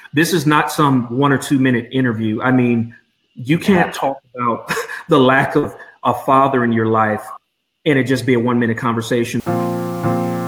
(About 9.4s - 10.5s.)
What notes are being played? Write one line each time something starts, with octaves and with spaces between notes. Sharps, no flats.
A#2 F3 C4
A#2 F3 C4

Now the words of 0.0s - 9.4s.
this is not some one or two minute interview. I mean you can't talk about the lack of a father in your life and it just be a one minute conversation.